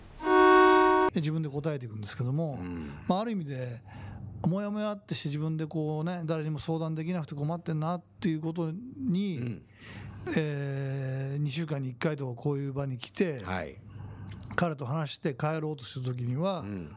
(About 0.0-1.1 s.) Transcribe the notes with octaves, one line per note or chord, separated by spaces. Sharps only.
D#4 F#4